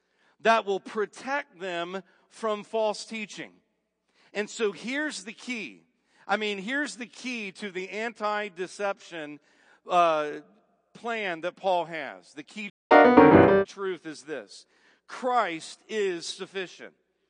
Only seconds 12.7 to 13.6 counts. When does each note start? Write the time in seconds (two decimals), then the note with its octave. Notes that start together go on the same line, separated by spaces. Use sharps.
12.91 D4 F#4 A#4 D#5 F5 A#5
13.04 B3
13.17 D3 D#3 C4 C#4 F#4 A#4
13.31 B1 F#2 B2 E3 G3
13.48 G3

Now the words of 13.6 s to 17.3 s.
truth is this. Christ is sufficient.